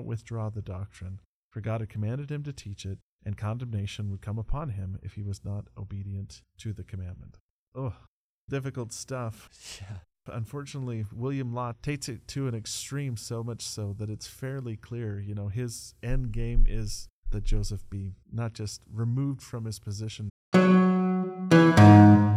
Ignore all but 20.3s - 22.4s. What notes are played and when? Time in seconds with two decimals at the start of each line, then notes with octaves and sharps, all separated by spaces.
20.54 F#3
21.51 E3
21.77 G#2